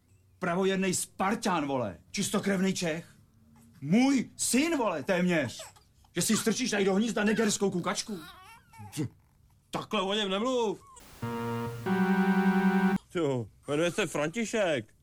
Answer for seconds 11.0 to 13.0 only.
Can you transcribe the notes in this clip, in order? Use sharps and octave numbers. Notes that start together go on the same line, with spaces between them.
A#2
F#3 G3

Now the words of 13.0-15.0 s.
Jo, jmenuje se František.